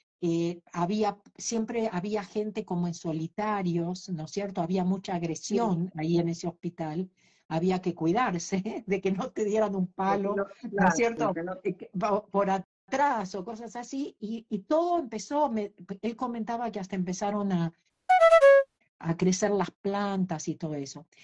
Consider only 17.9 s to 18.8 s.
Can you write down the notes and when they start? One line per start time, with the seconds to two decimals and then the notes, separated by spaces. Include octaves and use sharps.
18.09 F#5
18.20 E5
18.31 E5
18.41 C#5